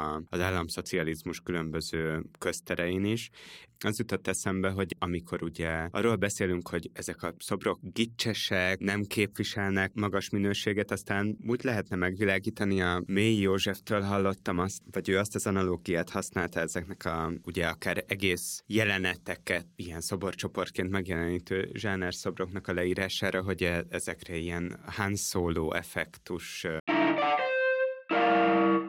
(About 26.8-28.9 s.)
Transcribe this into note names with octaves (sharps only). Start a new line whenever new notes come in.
D3 D#4 E4
D5 F#5
C5
E4 A#4 D5 F5